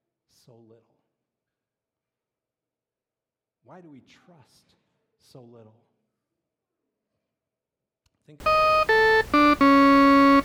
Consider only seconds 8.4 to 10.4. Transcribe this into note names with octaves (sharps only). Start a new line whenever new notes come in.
D#5
A4
D4
C#4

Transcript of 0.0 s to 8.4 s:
so little? Why do we trust so little? Think